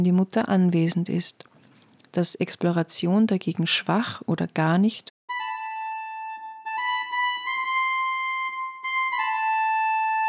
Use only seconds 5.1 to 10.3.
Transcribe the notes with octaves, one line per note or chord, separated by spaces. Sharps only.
B5
A5
A5
B5
B5
C6
C6
C6
B5
A5